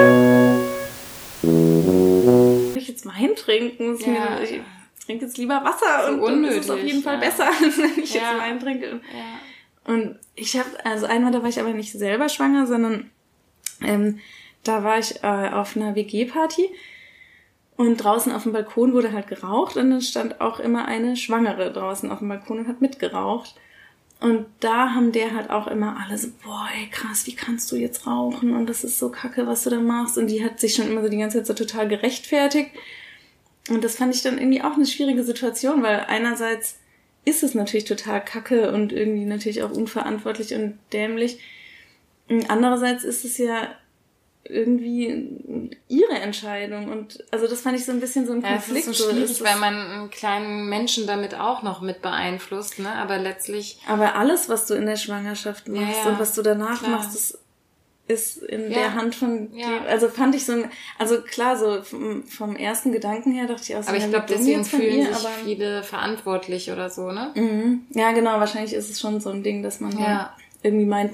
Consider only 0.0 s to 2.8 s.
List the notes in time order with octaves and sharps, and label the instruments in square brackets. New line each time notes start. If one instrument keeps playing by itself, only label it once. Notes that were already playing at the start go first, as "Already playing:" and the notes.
Already playing: [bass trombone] B2 [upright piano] C#5
[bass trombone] E2
F#2
B2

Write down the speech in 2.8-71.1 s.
ich jetzt Wein trinken? Ja. Mir, ich trinke jetzt lieber Wasser so und unnötig, ist auf jeden Fall ja. besser, wenn ich jetzt Wein trinke. Und ich habe, also einmal, da war ich aber nicht selber schwanger, sondern ähm, da war ich äh, auf einer WG-Party und draußen auf dem Balkon wurde halt geraucht und dann stand auch immer eine Schwangere draußen auf dem Balkon und hat mitgeraucht. Und da haben der halt auch immer alle so, boah, ey, krass, wie kannst du jetzt rauchen? Und das ist so kacke, was du da machst. Und die hat sich schon immer so die ganze Zeit so total gerechtfertigt. Und das fand ich dann irgendwie auch eine schwierige Situation, weil einerseits ist es natürlich total kacke und irgendwie natürlich auch unverantwortlich und dämlich. Andererseits ist es ja irgendwie ihre Entscheidung und also das fand ich so ein bisschen so ein Konflikt. Ja, es ist so schwierig, so, weil man einen kleinen Menschen damit auch noch mit beeinflusst, ne? Aber letztlich. Aber alles, was du in der Schwangerschaft machst ja, ja, und was du danach klar. machst, das ist in ja. der Hand von. Dem, also fand ich so ein, also klar, so vom, vom ersten Gedanken her dachte ich auch so, aber ich glaube, deswegen fühlen ihr, sich viele verantwortlich oder so, ne? Mhm. Ja, genau, wahrscheinlich ist es schon so ein Ding, dass man ja. irgendwie meint,